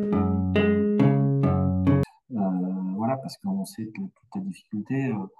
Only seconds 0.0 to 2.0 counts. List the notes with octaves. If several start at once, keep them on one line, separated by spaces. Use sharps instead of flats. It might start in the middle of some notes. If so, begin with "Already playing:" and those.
Already playing: G#3
F#2
G#3
C#3
F#2
C#3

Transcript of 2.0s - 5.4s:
voilà, parce qu'on sait que toutes les difficultés.